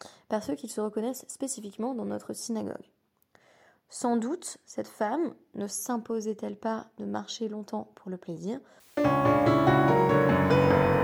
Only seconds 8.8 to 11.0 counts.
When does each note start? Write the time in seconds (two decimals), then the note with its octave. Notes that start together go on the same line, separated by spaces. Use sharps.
8.97 D4
9.04 C#2 C#4
9.25 C#3 D4
9.46 C#3 E4
9.67 C#2 F#4
9.88 F#3 A#4
10.09 D3 C#5
10.29 F#2
10.50 F#1 B4
10.70 G1